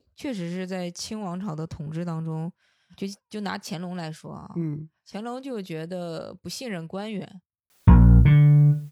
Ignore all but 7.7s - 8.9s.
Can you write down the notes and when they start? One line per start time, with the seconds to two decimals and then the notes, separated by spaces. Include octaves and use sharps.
7.87 A#1
8.25 D3